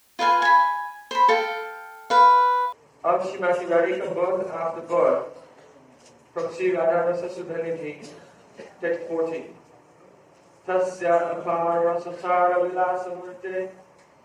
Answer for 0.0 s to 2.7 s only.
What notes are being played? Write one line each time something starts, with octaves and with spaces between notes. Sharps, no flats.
F4 B4 F5 G#5
G#5 B5
C5 B5
A4 F5 G5
B4 F5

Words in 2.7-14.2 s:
of Srimati Radhika birth after birth from Sri Radharasa Sudhanidhi, text 14. Tasya apara sasara vilasa murte